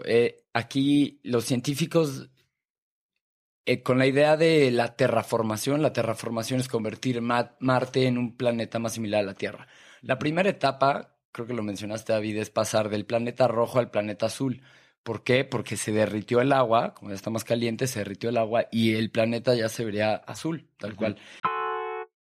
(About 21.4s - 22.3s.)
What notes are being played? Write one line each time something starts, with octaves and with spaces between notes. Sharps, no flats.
F#4 A4 G#5 C6 E6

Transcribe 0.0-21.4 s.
Eh, aquí los científicos, eh, con la idea de la terraformación, la terraformación es convertir Ma- Marte en un planeta más similar a la Tierra. La primera etapa, creo que lo mencionaste David, es pasar del planeta rojo al planeta azul. ¿Por qué? Porque se derritió el agua, como ya está más caliente, se derritió el agua y el planeta ya se vería azul, tal cual.